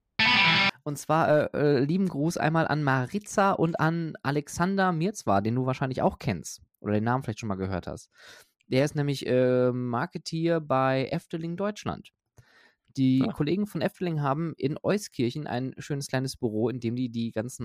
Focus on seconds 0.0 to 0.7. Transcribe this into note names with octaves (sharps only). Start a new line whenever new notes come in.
A3
B3
G3
E3
G3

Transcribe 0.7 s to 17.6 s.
Und zwar äh, äh, lieben Gruß einmal an Maritza und an Alexander Mirzwa, den du wahrscheinlich auch kennst oder den Namen vielleicht schon mal gehört hast. Der ist nämlich äh, Marketeer bei Efteling Deutschland. Die ah. Kollegen von Efteling haben in Euskirchen ein schönes kleines Büro, in dem die die ganzen